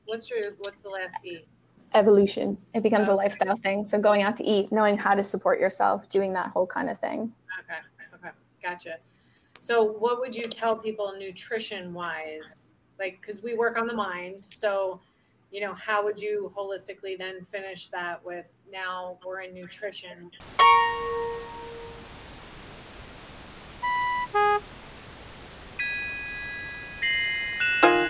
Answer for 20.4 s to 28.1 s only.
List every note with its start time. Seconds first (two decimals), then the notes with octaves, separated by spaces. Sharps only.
20.59 A#4 A#5 C#6
23.83 B5
24.34 G#4
25.79 G#6 B6 D#7
27.02 A#6 C7 F#7
27.60 F#6 E7 F7
27.83 D#3 F4 G#5